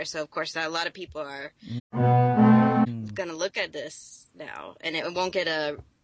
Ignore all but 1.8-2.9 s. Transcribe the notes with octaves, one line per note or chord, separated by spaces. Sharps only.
B2 B3
B2 A3 C4